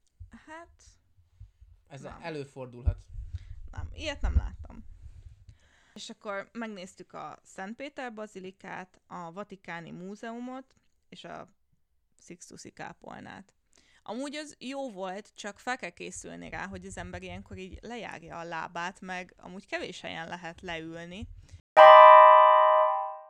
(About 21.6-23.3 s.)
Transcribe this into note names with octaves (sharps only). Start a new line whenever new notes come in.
D#5 G5 A5 B5 C6 D6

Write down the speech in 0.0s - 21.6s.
Hát Ez Nem. előfordulhat. nem, ilyet nem láttam. És akkor megnéztük a Szentpéter bazilikát, a Vatikáni múzeumot, és a Sixtusi kápolnát. Amúgy az jó volt, csak fel kell készülni rá, hogy az ember ilyenkor így lejárja a lábát, meg amúgy kevés helyen lehet leülni.